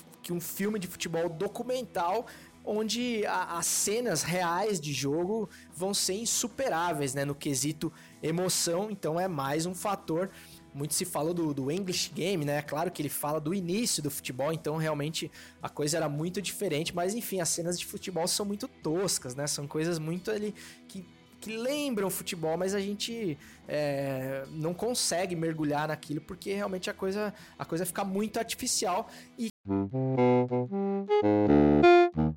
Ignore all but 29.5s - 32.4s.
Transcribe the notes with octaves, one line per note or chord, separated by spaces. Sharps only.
G2
C3
B2
B2
G3
G#4
G#2
D2
F4
D#2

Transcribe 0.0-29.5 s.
que um filme de futebol documental onde a, as cenas reais de jogo vão ser insuperáveis, né? No quesito emoção, então é mais um fator muito se falou do, do English Game, né? Claro que ele fala do início do futebol, então realmente a coisa era muito diferente, mas enfim, as cenas de futebol são muito toscas, né? São coisas muito ali que que lembram futebol, mas a gente é, não consegue mergulhar naquilo porque realmente a coisa, a coisa fica muito artificial e